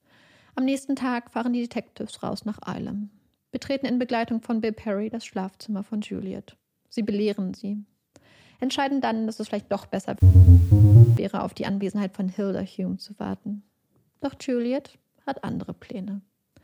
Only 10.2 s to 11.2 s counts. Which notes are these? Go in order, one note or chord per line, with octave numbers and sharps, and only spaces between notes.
F#2
F#2
F2
G#2
G#2
A#2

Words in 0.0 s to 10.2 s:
Am nächsten Tag fahren die Detectives raus nach Ilam, betreten in Begleitung von Bill Perry das Schlafzimmer von Juliet. Sie belehren sie, entscheiden dann, dass es vielleicht doch besser